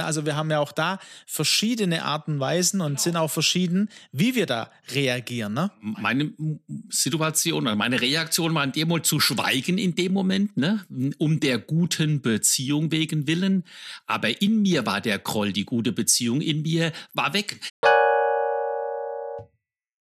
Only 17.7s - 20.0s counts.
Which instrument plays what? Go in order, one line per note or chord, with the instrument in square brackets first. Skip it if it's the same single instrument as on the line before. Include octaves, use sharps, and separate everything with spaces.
[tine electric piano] A#4 C#5 D5 F#5 G#5 F#6